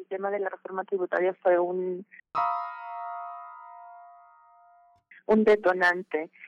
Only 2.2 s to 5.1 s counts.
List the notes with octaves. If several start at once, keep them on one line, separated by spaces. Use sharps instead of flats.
F5 A#5 B5 C#6 D#6 E6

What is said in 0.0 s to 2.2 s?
el tema de la reforma tributaria fue un